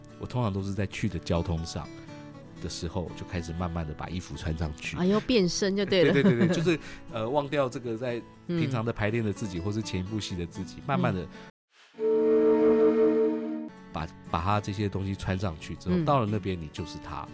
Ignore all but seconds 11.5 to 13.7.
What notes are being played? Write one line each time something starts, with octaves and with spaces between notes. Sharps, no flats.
A#3 D#4 A4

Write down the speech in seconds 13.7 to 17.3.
把把他这些东西穿上去之后，到了那边你就是他。